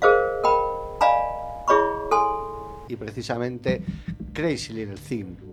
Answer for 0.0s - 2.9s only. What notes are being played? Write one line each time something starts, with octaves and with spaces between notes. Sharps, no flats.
G#4 A#4 C5 D#5 F5
A#4 D#5 G5 B5
D5 D#5 F5 G#5 A#5 B5
E4 G#4 C#5 D#5 B5 C#6
A4 G#5 C6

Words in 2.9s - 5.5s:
y precisamente Crazy Little Thing